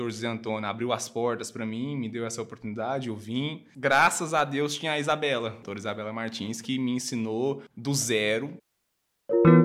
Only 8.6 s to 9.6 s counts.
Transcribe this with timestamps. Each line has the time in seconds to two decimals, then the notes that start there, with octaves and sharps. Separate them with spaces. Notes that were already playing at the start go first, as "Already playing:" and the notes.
9.29 F4 A#4 C#5
9.45 E3 B3